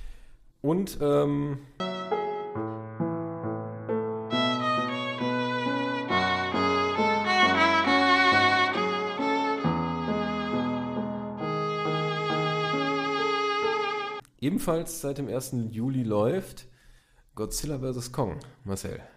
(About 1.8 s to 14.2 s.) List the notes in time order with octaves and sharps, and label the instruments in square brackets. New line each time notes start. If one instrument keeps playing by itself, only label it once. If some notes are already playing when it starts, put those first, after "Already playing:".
Already playing: [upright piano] F#3 [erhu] E5
[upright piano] G#4
A2
E3
A2
A3
[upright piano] B2 [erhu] E5
[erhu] D#5
[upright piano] B2
[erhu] C#5
[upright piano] B2 [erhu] B4
[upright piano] C#4
[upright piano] F#2 [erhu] F#4
[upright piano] F#2 [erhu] G#4
[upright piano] G#3 [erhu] A4
[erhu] F#4
[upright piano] F#2
[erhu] E4
[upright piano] C#4 [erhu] F#4
[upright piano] G#2
[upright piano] F#3 [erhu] G#4
[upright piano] C#4 [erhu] A4
[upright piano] E2 [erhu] G#4
[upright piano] G#3
B2
G#3
[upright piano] D#3 [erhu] G#4
[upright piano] D#3
D#3
C#4
A4
A4